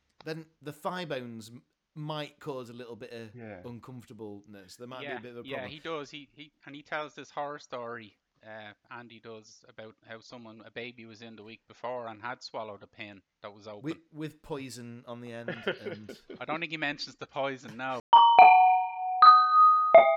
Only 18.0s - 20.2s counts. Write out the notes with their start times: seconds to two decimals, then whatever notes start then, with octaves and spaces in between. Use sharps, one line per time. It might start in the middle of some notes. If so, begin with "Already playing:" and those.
18.13 A#5
18.39 F#5
19.22 D#6
19.95 E5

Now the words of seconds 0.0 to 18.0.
then the thigh bones might cause a little bit of Yeah. uncomfortableness. There might yeah, be a bit of a problem. yeah, he does. He, he and he tells this horror story. Uh, Andy does about how someone, a baby, was in the week before and had swallowed a pin that was open. with with poison on the end, and I don't think he mentions the poison now,